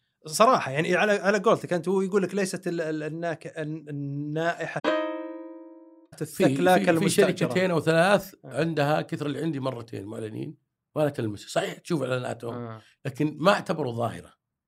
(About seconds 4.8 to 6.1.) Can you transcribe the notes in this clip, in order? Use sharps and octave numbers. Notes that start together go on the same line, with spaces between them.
D#4 E4 C5 C#5 D#5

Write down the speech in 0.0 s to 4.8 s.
صراحة يعني على على قولتك أنت هو يقول لك ليست ال- ال- الناك الن- النائحة